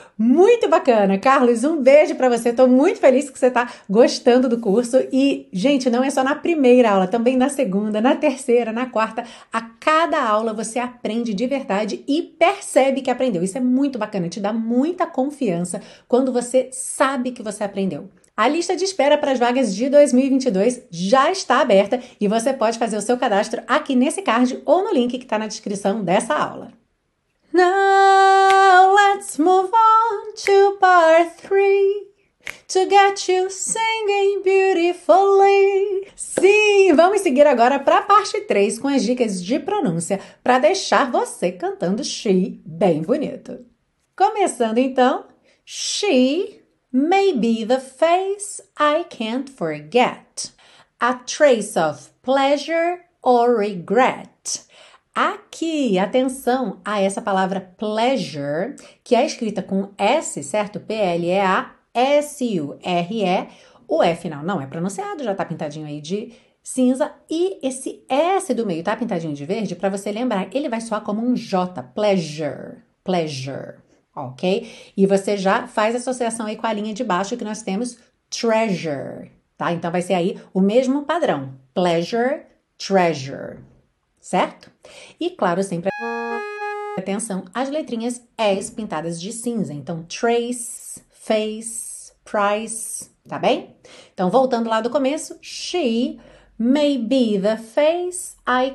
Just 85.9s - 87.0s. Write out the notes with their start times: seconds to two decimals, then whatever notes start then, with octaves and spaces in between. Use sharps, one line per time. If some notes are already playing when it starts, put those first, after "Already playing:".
Already playing: G#5
86.01 A#3
86.31 G#4
86.61 G#4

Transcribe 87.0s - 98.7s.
atenção às letrinhas S pintadas de cinza. Então, trace, face, price, tá bem? Então, voltando lá do começo, she may be the face I